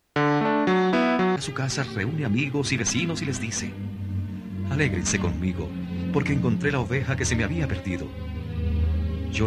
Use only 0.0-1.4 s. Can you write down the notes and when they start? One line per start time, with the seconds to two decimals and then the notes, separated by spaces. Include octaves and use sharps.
0.16 D3
0.41 A3 D4
0.67 F#3
0.93 B3 E4
1.19 F#3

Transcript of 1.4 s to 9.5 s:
a su casa reúne amigos y vecinos y les dice, Alégrense conmigo, porque encontré la oveja que se me había perdido. Yo